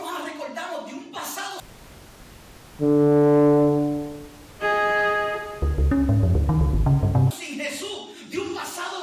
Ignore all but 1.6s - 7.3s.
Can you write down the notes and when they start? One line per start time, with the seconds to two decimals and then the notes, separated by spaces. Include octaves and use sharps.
2.82 D3
4.61 G#4 D#5
5.62 D2
5.78 C#2
5.91 C#4
6.09 G#2
6.23 F2
6.35 D2
6.49 D#3
6.61 C#2
6.73 G#1
6.86 C#3
7.03 G2
7.15 C3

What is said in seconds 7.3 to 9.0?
sin Jesús, de un pasado